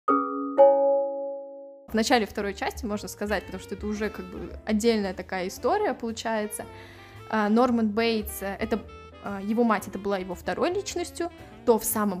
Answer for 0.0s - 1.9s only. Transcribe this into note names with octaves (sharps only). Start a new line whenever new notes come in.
C#4 G#4 B4 D#6
E4 C#5 G#5